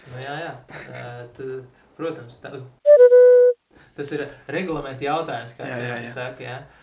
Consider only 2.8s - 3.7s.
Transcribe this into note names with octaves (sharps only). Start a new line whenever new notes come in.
D5
B4
B4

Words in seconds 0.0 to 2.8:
Nu, jā, jā. Uh, tad, protams, tā,